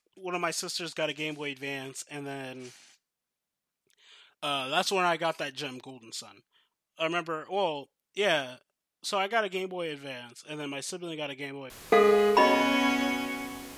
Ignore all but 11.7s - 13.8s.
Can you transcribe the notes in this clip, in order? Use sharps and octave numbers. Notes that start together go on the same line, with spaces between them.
G#3 G#4 A4 F5
B3 C#4 F#4 C#5 D#5 B5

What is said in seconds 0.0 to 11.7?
one of my sisters got a Game Boy Advance, and then uh, that's when I got that gem, Golden Sun. I remember, well, yeah. So I got a Game Boy Advance, and then my sibling got a Game Boy